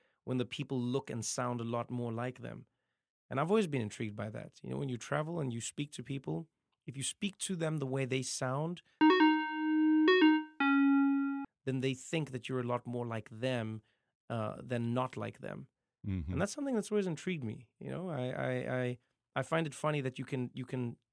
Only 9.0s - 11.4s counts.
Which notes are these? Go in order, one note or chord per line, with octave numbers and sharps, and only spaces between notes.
D#4
F#4
D#4
F#4
D#4
C#4